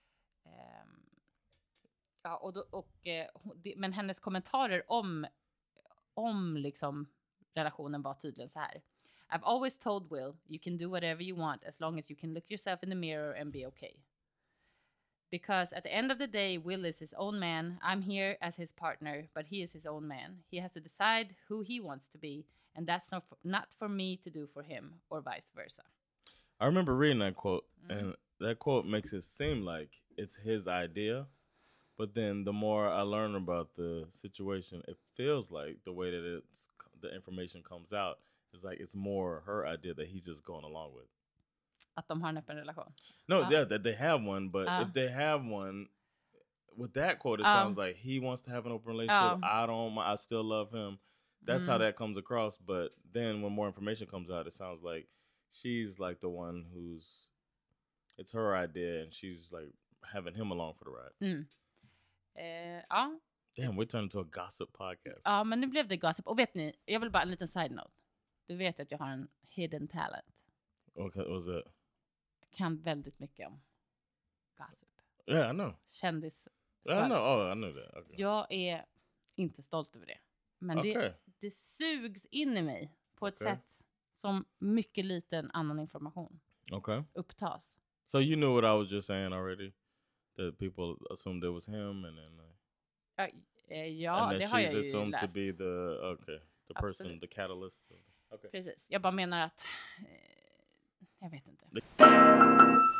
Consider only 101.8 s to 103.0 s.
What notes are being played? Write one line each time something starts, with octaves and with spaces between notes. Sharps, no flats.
C3 E3 A#3 D#5 E6
E6
E6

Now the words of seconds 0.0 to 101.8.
ehm, ja, och då, och, eh, det, men hennes kommentarer om, om liksom relationen var tydligen så här. I've always told Will you can do whatever you want as long as you can look yourself in the mirror and be okay. Because at the end of the day, Will is his own man. I'm here as his partner, but he is his own man. He has to decide who he wants to be, and that's not for, not for me to do for him, or vice versa. I remember reading that quote, Mm-hmm. and that quote makes it seem like it's his idea. But then the more I learn about the situation, it feels like the way that it's the information comes out is like it's more her idea that he's just going along with. Att de har en öppen relation. No, Ah. yeah, that they have one, but Ah. if they have one, with that quote, it Ah. sounds like he wants to have an open relationship. I don't. I still love him. That's how that comes across. But then when more information comes out, it sounds like she's like the one who's it's her idea, and she's like having him along for the ride. Eh, ja. Damn, we're turning to a gossip podcast. ja, men nu blev det gossip. Och vet ni, jag vill bara en liten side-note. Du vet att jag har en hidden talent. okay, what was it? Kan väldigt mycket om gossip. Yeah, I know. Kändis. I know. Oh, I knew that. Okay. Jag är inte stolt över det. Men Okej. det, det sugs in i mig på ett Okej. sätt som mycket liten annan information Okay. upptas. So you knew what I was just saying already. That people assumed it was him, and then. Uh, eh, ja and det har jag ju assumed läst. to be the okay, the person, Absolut. the catalyst. Okay. Precis. Jag bara menar att... Jag vet inte.